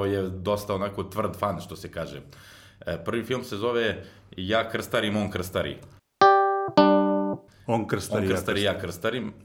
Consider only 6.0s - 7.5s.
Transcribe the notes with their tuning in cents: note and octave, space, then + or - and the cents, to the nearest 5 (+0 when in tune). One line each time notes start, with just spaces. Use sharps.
G4 +0 D5 +0
G3 +0 D4 +15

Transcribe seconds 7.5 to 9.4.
On krstari, on krstari ja krstarim.